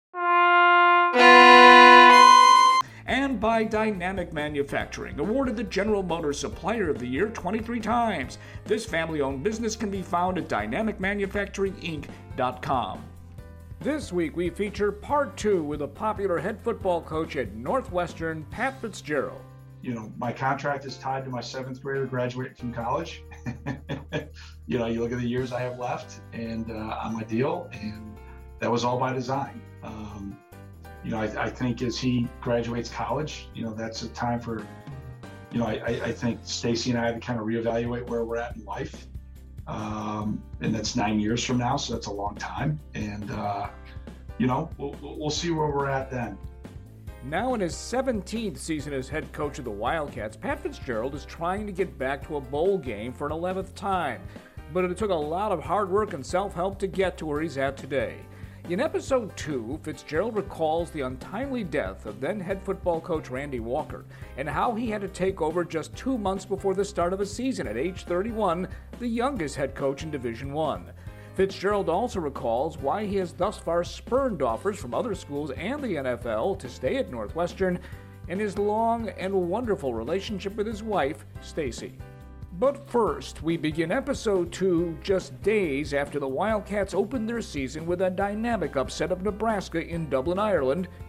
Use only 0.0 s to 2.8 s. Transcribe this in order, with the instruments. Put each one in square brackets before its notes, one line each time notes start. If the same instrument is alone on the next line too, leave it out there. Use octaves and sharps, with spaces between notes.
[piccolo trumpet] F4
[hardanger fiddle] B3 F4 [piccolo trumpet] B4
[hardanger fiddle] C6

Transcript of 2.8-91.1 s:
And by Dynamic Manufacturing, awarded the General Motors Supplier of the Year 23 times. This family owned business can be found at dynamicmanufacturinginc.com. This week we feature part two with a popular head football coach at Northwestern, Pat Fitzgerald. You know, my contract is tied to my seventh grader graduating from college. you know, you look at the years I have left and uh, on my deal, and that was all by design. Um, you know, I, I, think as he graduates college, you know, that's a time for, you know, I, I think Stacy and I to kind of reevaluate where we're at in life um, and that's nine years from now, so that's a long time. And uh, you know, we'll, we'll see where we're at then. Now in his 17th season as head coach of the Wildcats, Pat Fitzgerald is trying to get back to a bowl game for an 11th time. But it took a lot of hard work and self help to get to where he's at today. In episode 2, Fitzgerald recalls the untimely death of then head football coach Randy Walker and how he had to take over just two months before the start of a season at age 31, the youngest head coach in Division 1. Fitzgerald also recalls why he has thus far spurned offers from other schools and the NFL to stay at Northwestern and his long and wonderful relationship with his wife, Stacy. But first, we begin episode 2 just days after the Wildcats opened their season with a dynamic upset of Nebraska in Dublin, Ireland,